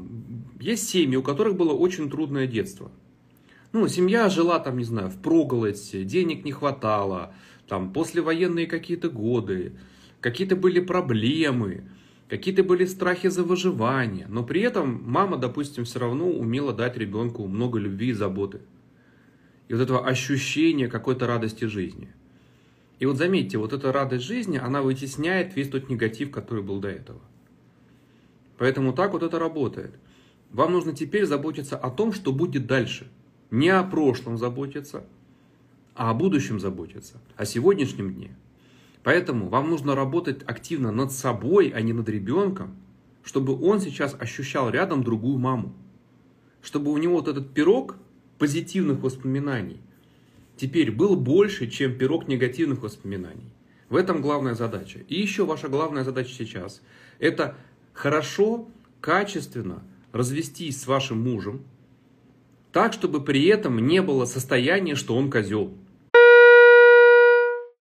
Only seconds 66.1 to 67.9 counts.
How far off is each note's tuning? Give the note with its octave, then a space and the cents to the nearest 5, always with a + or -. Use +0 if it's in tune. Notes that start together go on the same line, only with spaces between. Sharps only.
B4 -45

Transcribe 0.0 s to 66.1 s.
есть семьи, у которых было очень трудное детство. Ну, семья жила там, не знаю, в проголоде, денег не хватало, там послевоенные какие-то годы, какие-то были проблемы, какие-то были страхи за выживание. Но при этом мама, допустим, все равно умела дать ребенку много любви и заботы. И вот этого ощущения какой-то радости жизни. И вот заметьте, вот эта радость жизни, она вытесняет весь тот негатив, который был до этого. Поэтому так вот это работает. Вам нужно теперь заботиться о том, что будет дальше. Не о прошлом заботиться, а о будущем заботиться, о сегодняшнем дне. Поэтому вам нужно работать активно над собой, а не над ребенком, чтобы он сейчас ощущал рядом другую маму. Чтобы у него вот этот пирог позитивных воспоминаний теперь был больше, чем пирог негативных воспоминаний. В этом главная задача. И еще ваша главная задача сейчас– это хорошо, качественно развестись с вашим мужем, так, чтобы при этом не было состояния, что он козел.